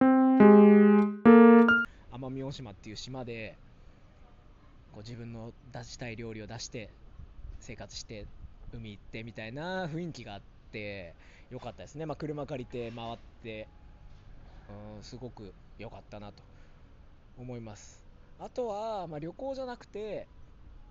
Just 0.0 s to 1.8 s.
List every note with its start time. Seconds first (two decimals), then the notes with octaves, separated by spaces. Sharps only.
0.01 C4
0.40 G#3 G4
1.25 A#3 A4
1.68 F6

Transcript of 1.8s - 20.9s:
奄美大島っていう島でこう自分の出したい料理を出して生活して海行ってみたいな雰囲気があってよかったですね、まあ、車借りて回ってうんすごく良かったなと思います。あとは、まあ、旅行じゃなくて